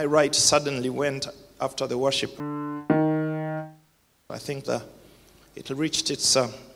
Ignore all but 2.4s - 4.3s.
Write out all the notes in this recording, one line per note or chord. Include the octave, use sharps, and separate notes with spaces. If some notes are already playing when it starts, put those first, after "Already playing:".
Already playing: D3
D#3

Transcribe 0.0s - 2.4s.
right suddenly went after the worship.